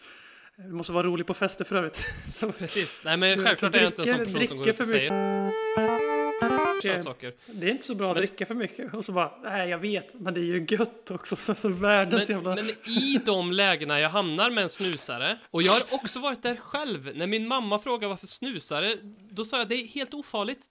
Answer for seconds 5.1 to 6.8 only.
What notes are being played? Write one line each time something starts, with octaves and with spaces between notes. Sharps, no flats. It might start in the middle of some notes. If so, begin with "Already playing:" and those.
Already playing: G3 A4
A4
A3
A#3
D4
A#3 G4
C4
D#4
F4